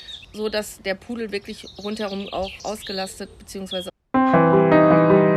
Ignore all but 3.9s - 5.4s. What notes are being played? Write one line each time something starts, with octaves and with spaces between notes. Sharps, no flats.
C4
E3
G3
D#4
E3
G3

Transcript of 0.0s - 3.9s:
so dass der Pudel wirklich rundherum auch ausgelastet bzw.